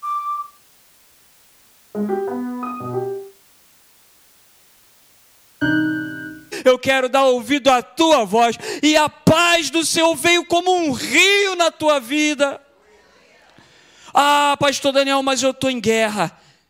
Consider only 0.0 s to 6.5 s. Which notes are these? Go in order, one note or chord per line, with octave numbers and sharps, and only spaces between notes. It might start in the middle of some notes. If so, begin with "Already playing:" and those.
D6
G#3
G4
B3
D#6
B2
G4
A1 C3 D4 D#4 F#6 G6